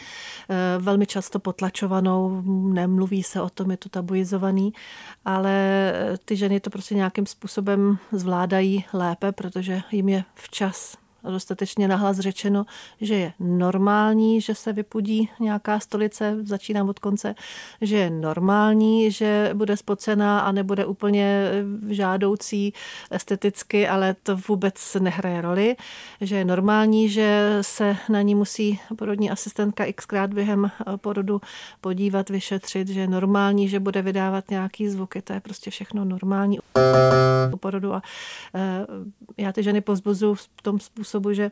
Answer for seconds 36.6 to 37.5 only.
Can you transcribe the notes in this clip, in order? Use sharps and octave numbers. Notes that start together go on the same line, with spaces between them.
C3
C3
C3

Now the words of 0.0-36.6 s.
velmi často potlačovanou, nemluví se o tom, je to tabuizovaný, ale ty ženy to prostě nějakým způsobem zvládají lépe, protože jim je včas dostatečně nahlas řečeno, že je normální, že se vypudí nějaká stolice, začínám od konce, že je normální, že bude spocená a nebude úplně žádoucí esteticky, ale to vůbec nehraje roli, že je normální, že se na ní musí porodní asistentka xkrát během porodu podívat, vyšetřit, že je normální, že bude vydávat nějaký zvuky, to je prostě všechno normální